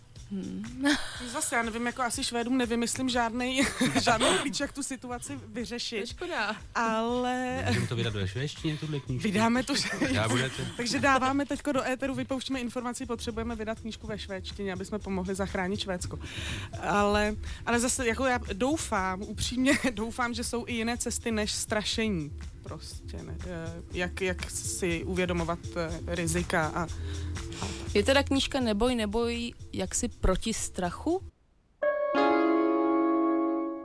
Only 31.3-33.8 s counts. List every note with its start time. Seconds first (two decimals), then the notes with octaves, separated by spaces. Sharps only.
31.83 C#5 D5
32.15 C#4 E4 F4 G#4